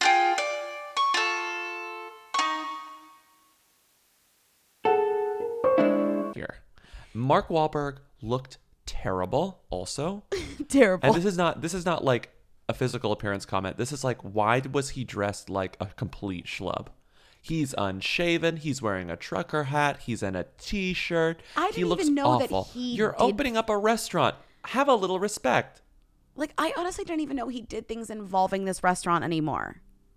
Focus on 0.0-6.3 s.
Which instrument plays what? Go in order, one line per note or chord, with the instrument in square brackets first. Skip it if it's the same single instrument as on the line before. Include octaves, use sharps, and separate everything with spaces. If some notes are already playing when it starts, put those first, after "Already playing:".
[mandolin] F4 G#4 G5
D5
C#6
F4 A4
D#4 C#6
[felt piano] G#4 F#5 [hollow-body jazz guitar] A4
[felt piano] A#4
C5 C#6
[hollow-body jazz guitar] G#3 D4 E4